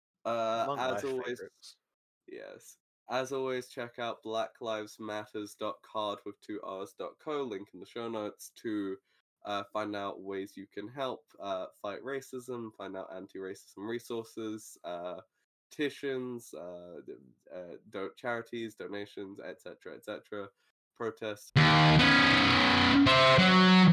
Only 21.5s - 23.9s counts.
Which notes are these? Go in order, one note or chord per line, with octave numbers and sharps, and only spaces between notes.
D#2
B3 C#4
C5 E5
F#3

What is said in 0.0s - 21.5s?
Uh, Among as always, favorites. Yes. As always, check out blacklivesmatters.card with two R's.co, link in the show notes to uh, find out ways you can help uh, fight racism, find out anti racism resources, uh, petitions, uh, uh, do- charities, donations, etc., etc. Protests,